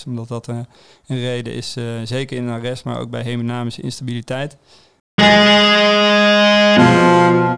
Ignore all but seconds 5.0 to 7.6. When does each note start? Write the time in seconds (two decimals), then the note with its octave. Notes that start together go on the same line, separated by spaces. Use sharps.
5.19 G#3 G#4 A6 A#6
6.77 B2 F3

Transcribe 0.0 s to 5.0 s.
Omdat dat een reden is, zeker in een arrest, maar ook bij hemodynamische instabiliteit,